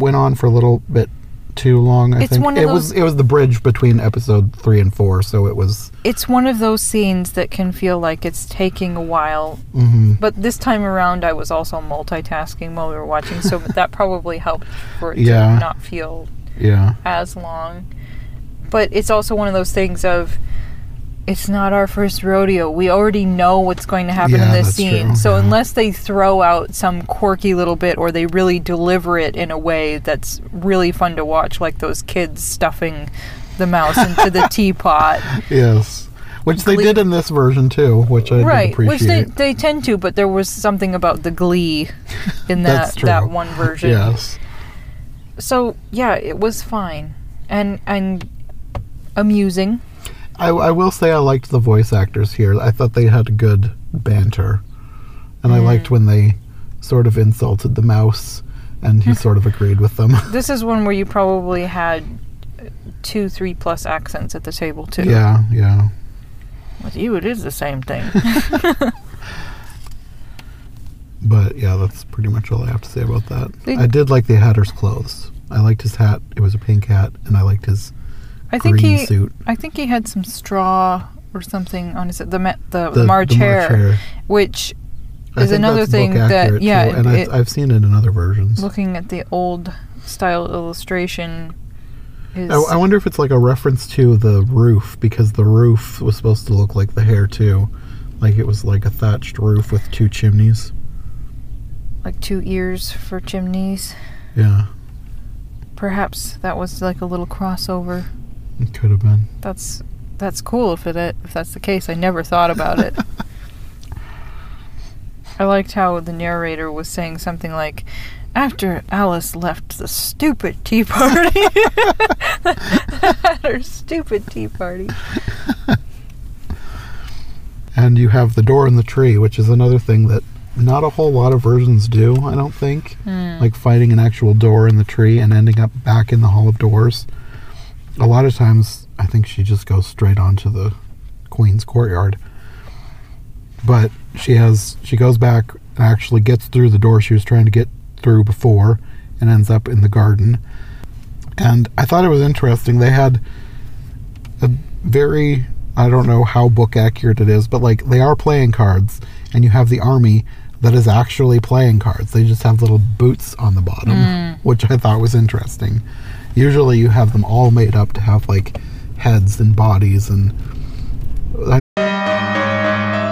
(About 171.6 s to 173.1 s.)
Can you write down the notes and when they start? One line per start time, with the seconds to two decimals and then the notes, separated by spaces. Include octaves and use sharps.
171.77 G3 D#5
172.06 G#2 D#5
172.35 G#2 C#5
172.64 G#2 D#5
172.93 E5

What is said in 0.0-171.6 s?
went on for a little bit too long. I It's think one of it those- was. It was the bridge between episode three and four, so it was. It's one of those scenes that can feel like it's taking a while. hmm But this time around, I was also multitasking while we were watching, so that probably helped for it Yeah. to not feel Yeah. as long. But it's also one of those things of it's not our first rodeo. We already know what's going to happen Yeah, in this scene. true, So yeah. unless they throw out some quirky little bit or they really deliver it in a way that's really fun to watch, like those kids stuffing the mouse into the teapot. Yes. Which they did in this version too, which I did right, which they, they tend to, but there was something about the glee in that that one version. yes. So yeah, it was fine. And and amusing. I, I will say I liked the voice actors here. I thought they had good banter, and I Mm. liked when they sort of insulted the mouse, and he sort of agreed with them. This is one where you probably had two, three plus accents at the table too. yeah, yeah. With you, it is the same thing. But yeah, that's pretty much all I have to say about that. I did like the Hatter's clothes. I liked his hat. It was a pink hat, and I liked his I think he, suit. I think he had some straw or something on his the the, The, the March the hair, hair. which is another thing that yeah, too, and it- I, I've seen it in other versions. looking at the old style illustration is I, I wonder if it's like a reference to the roof because the roof was supposed to look like the hare too, like it was like a thatched roof with two chimneys. like two ears for chimneys. Yeah, Perhaps that was like a little crossover. It could have been. That's that's cool if it if that's the case. I never thought about it. I liked how the narrator was saying something like, "After Alice left the stupid tea party, her stupid tea party." And you have the door in the tree, which is another thing that not a whole lot of versions do. I don't think. Hmm. like fighting an actual door in the tree and ending up back in the Hall of Doors. A lot of times, I think she just goes straight onto the Queen's courtyard. But she has she goes back and actually gets through the door she was trying to get through before and ends up in the garden. And I thought it was interesting. They had a very I don't know how book accurate it is, but like they are playing cards and you have the army that is actually playing cards. They just have little boots on the bottom, Mm. which I thought was interesting. Usually you have them all made up to have like heads and bodies and I